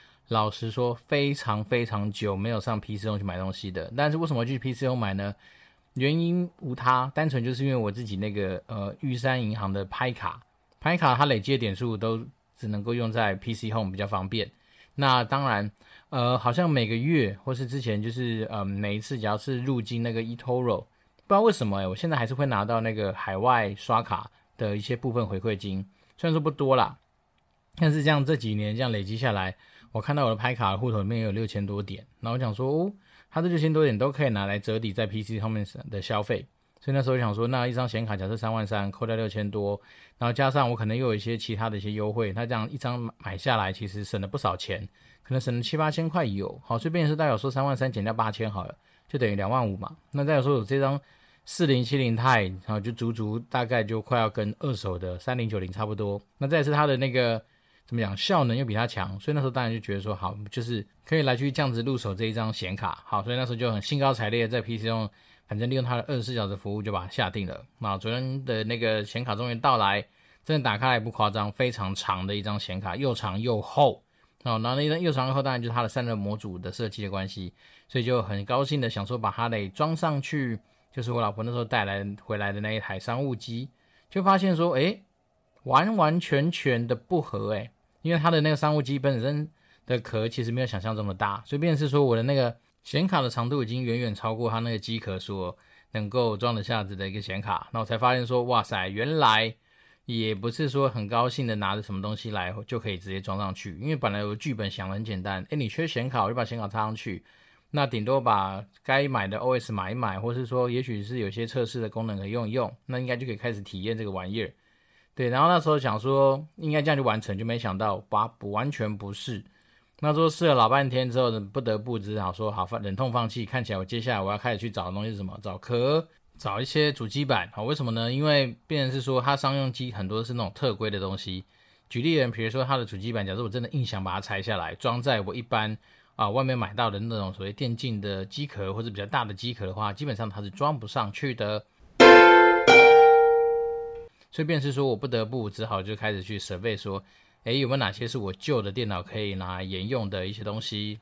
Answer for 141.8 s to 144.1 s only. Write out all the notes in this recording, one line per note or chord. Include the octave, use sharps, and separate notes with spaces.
F4 A4 B4 C5
A#4 G5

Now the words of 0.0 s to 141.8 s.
老实说非常非常久没有上 PC Home 去买东西的。但是为什么去 PC Home 买呢？原因无他，单纯就是因为我自己那个呃玉山银行的拍卡，拍卡它累积的点数都 只能够用在 PC Home 比较方便。那当然，呃，好像每个月或是之前就是呃每一次只要是入金那个 eToro。不知道为什么哎，我现在还是会拿到那个海外刷卡的一些部分回馈金，虽然说不多啦，但是这样这几年这样累积下来，我看到我的拍卡户头里面也有六千多点，那我想说哦，它这六千多点都可以拿来折抵在 PC 上面的消费，所以那时候想说，那一张显卡假设三万三，扣掉六千多，然后加上我可能又有一些其他的一些优惠，那这样一张买下来其实省了不少钱，可能省了七八千块有，好，所以变成是代表说三万三减掉八千好了，就等于两万五嘛，那再有说有这张。四零七零 Ti，然后就足足大概就快要跟二手的三零九零差不多。那再是它的那个怎么讲，效能又比它强，所以那时候当然就觉得说好，就是可以来去这样子入手这一张显卡。好，所以那时候就很兴高采烈在 PC 用，反正利用它的二十四小时服务就把它下定了。那昨天的那个显卡终于到来，真的打开来不夸张，非常长的一张显卡，又长又厚。好，然后那张又长又厚，当然就是它的散热模组的设计的关系，所以就很高兴的想说把它给装上去。就是我老婆那时候带来回来的那一台商务机，就发现说，诶，完完全全的不合诶，因为它的那个商务机本身的壳其实没有想象这么大，所以便是说我的那个显卡的长度已经远远超过它那个机壳所能够装得下子的一个显卡，那我才发现说，哇塞，原来也不是说很高兴的拿着什么东西来就可以直接装上去，因为本来我剧本想的很简单，诶，你缺显卡，我就把显卡插上去。那顶多把该买的 OS 买一买，或是说，也许是有些测试的功能可以用一用，那应该就可以开始体验这个玩意儿。对，然后那时候想说，应该这样就完成，就没想到，把，不完全不是。那时候试了老半天之后呢，不得不只好说好放忍痛放弃。看起来我接下来我要开始去找的东西是什么？找壳，找一些主机板。好，为什么呢？因为变成是说，它商用机很多是那种特规的东西。举例人，比如说它的主机板，假设我真的硬想把它拆下来，装在我一般。啊，外面买到的那种所谓电竞的机壳或者比较大的机壳的话，基本上它是装不上去的。